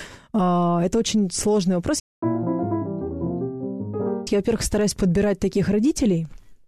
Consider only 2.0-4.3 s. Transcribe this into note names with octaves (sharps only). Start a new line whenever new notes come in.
A#2 E4
F4
F3 C4 E4
G#2 F4
E4
E3 G3
E2 G4
C#4
C3 F3 A#3 E4
F4
C3 G4
G3 C4
G#2
G#4
G3 A#3
G4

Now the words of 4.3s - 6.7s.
Я, во-первых, стараюсь подбирать таких родителей,